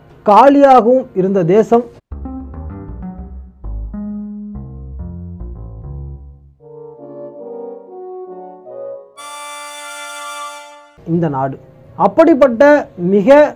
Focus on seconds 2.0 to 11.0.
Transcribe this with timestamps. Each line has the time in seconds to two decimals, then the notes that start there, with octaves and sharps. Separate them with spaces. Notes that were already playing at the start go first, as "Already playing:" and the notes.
2.12 C#2
2.25 C4
2.40 C#2
2.54 D#2
2.70 G2
2.88 A#1
3.02 F#3
3.18 C2
3.64 G#1
3.94 G#3
4.55 C2
4.99 F2
5.40 A#1
5.55 A1
5.84 C#2
6.60 D3 A#4
6.97 C#3 A#3 C#4 D4 F4 D5
7.39 G3 B3 C#4 A#4
7.89 F#4
8.27 F#3 A3 D4 F#4
8.66 B2 G#4 B4 C#5 D#5
9.18 D4 F5 D6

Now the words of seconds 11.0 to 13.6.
இந்த நாடு. அப்படிப்பட்ட மிக